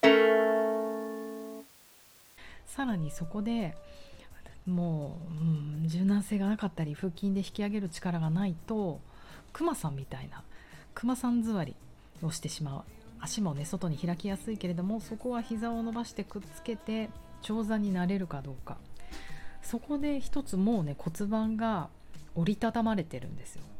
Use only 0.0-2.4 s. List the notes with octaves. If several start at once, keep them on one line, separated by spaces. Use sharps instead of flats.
A3 C#4 A#4 E5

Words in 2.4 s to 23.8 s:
さらにそこでもう、うん、柔軟性がなかったり腹筋で引き上げる力がないとクマさんみたいなクマさん座りをしてしまう。足もね外に開きやすいけれどもそこは膝を伸ばしてくっつけて長座になれるかどうか。そこで一つもうね骨盤が折りたたまれてるんですよ。